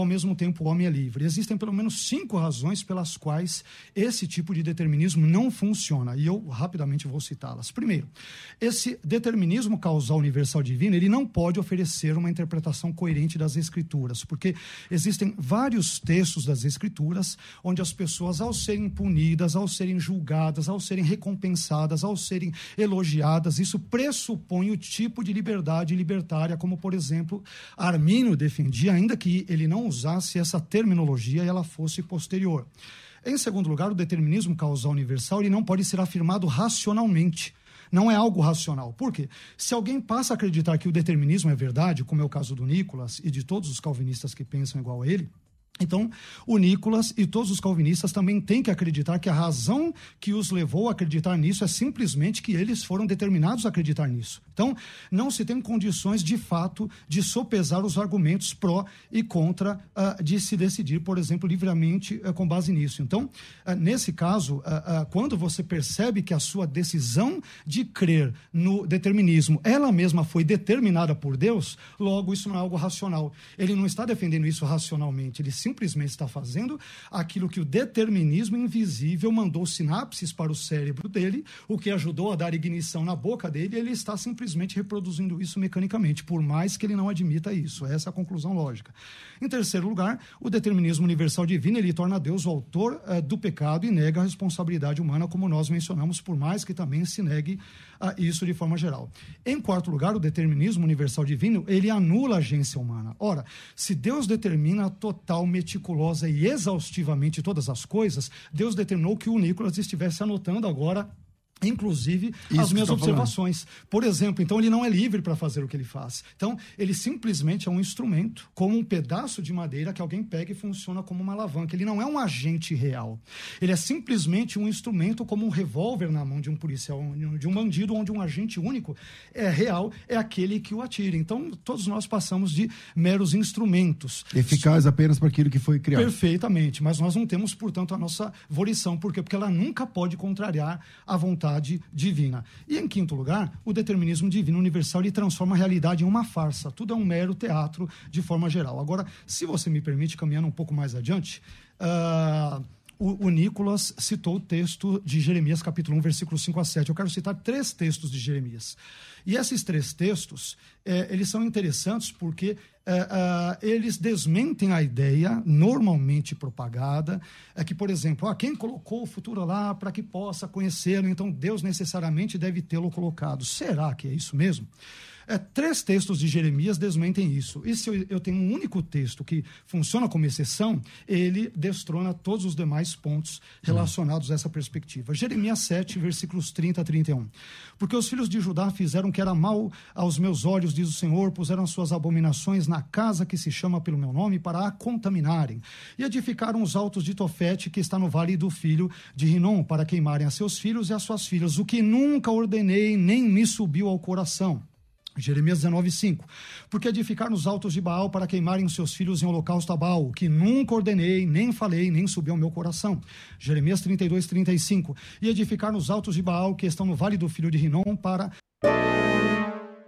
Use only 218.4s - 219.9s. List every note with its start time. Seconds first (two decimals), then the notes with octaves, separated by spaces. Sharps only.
218.64 B1 G#3 A3 A4 D5 D#5